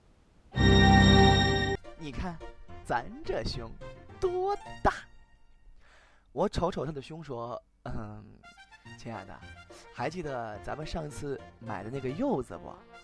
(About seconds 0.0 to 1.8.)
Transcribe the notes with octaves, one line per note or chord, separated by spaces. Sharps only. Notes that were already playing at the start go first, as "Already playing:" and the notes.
G1 C2 G2 A#3 G4 A#6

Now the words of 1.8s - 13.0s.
你看，咱这胸多大？”我瞅瞅她的胸，说：“嗯，亲爱的，还记得咱们上次买的那个柚子不？